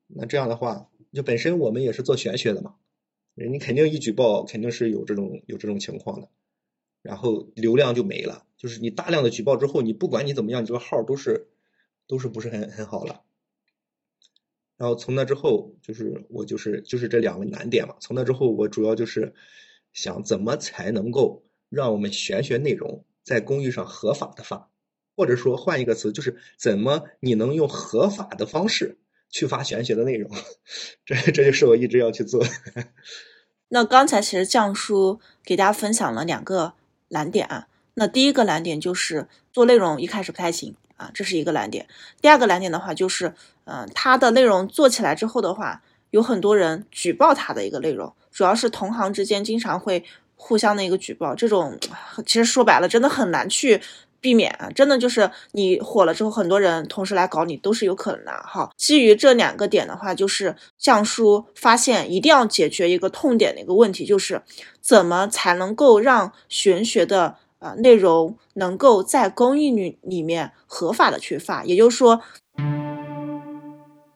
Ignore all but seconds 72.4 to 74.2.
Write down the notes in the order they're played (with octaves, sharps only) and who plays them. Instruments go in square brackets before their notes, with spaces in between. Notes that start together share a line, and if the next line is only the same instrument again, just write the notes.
[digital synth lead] D3 [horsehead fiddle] D4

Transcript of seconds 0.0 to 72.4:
那这样的话，就本身我们也是做玄学的嘛，你肯定一举报肯定是有这种有这种情况的，然后流量就没了。就是你大量的举报之后，你不管你怎么样，你这个号都是都是不是很很好了。然后从那之后，就是我就是就是这两个难点嘛。从那之后，我主要就是想怎么才能够让我们玄学内容在公域上合法的发。或者说换一个词，就是怎么你能用合法的方式去发玄学的内容？这这就是我一直要去做。那刚才其实酱叔给大家分享了两个难点啊。那第一个难点就是做内容一开始不太行啊，这是一个难点。第二个难点的话就是，嗯，他的内容做起来之后的话，有很多人举报他的一个内容，主要是同行之间经常会互相的一个举报，这种其实说白了真的很难去。避免啊，真的就是你火了之后，很多人同时来搞你都是有可能的哈。基于这两个点的话，就是降书发现一定要解决一个痛点的一个问题，就是怎么才能够让玄学的啊内容能够在公益里里面合法的去发，也就是说。